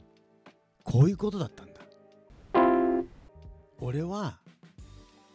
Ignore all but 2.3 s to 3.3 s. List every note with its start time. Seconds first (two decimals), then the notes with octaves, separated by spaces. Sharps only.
2.55 C4 E4 F4 G4